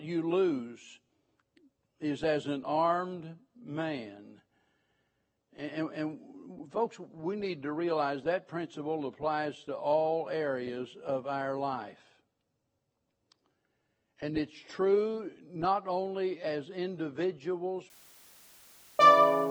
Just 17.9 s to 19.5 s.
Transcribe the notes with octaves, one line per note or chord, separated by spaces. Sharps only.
C#3 E3 D5 C#6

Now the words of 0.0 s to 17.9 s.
you lose, is as an armed man. And, and, folks, we need to realize that principle applies to all areas of our life. And it's true not only as individuals,